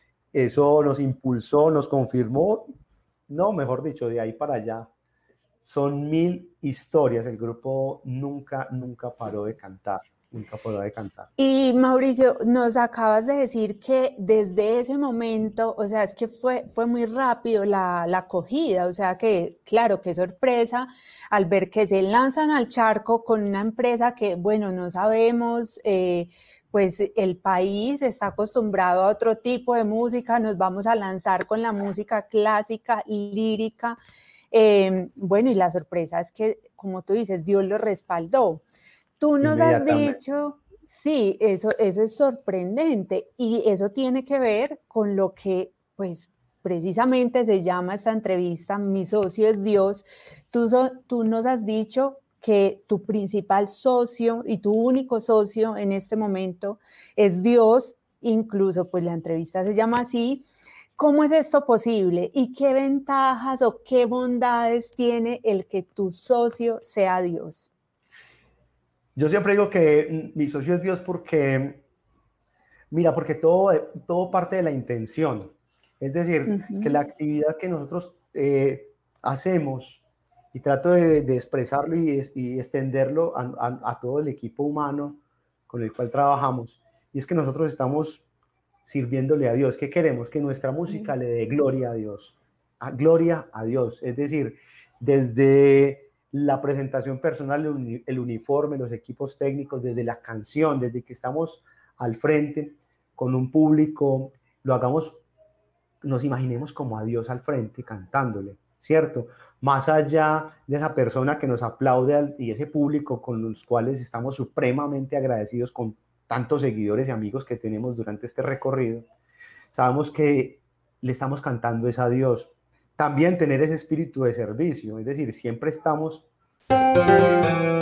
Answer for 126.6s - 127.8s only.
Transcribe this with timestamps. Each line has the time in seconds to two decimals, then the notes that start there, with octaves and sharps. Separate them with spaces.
126.70 C4
126.95 F3
127.08 G3
127.19 F3
127.43 E3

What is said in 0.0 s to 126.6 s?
eso nos impulsó, nos confirmó, no, mejor dicho, de ahí para allá. Son mil historias, el grupo nunca, nunca paró de cantar nunca podrá de cantar. Y Mauricio, nos acabas de decir que desde ese momento, o sea, es que fue, fue muy rápido la, la acogida, o sea que, claro, qué sorpresa al ver que se lanzan al charco con una empresa que, bueno, no sabemos, eh, pues el país está acostumbrado a otro tipo de música, nos vamos a lanzar con la música clásica, lírica. Eh, bueno, y la sorpresa es que, como tú dices, Dios lo respaldó. Tú nos has dicho, sí, eso, eso es sorprendente y eso tiene que ver con lo que, pues, precisamente se llama esta entrevista, mi socio es Dios. Tú, tú nos has dicho que tu principal socio y tu único socio en este momento es Dios, incluso pues la entrevista se llama así, ¿Cómo es esto posible? ¿Y qué ventajas o qué bondades tiene el que tu socio sea Dios? Yo siempre digo que mi socio es Dios porque, mira, porque todo, todo parte de la intención. Es decir, que la actividad que nosotros eh, hacemos, y trato de, expresarlo y, extenderlo a, todo el equipo humano con el cual trabajamos, y es que nosotros estamos sirviéndole a Dios. ¿Qué queremos? Que nuestra música le dé gloria a Dios. A, gloria a Dios. Es decir, desde la presentación personal, el uniforme, los equipos técnicos, desde la canción, desde que estamos al frente con un público, lo hagamos, nos imaginemos como a Dios al frente cantándole, ¿cierto? Más allá de esa persona que nos aplaude y ese público con los cuales estamos supremamente agradecidos con tantos seguidores y amigos que tenemos durante este recorrido, sabemos que le estamos cantando es a Dios. También tener ese espíritu de servicio, es decir, siempre estamos